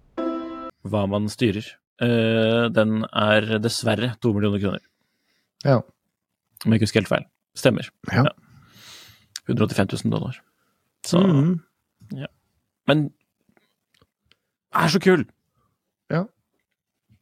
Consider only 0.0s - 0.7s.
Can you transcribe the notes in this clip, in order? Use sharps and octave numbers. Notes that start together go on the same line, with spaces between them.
C4 E4